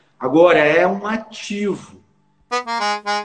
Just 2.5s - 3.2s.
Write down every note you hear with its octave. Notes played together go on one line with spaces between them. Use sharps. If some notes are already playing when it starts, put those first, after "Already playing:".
B3
A#3
G#3
G#3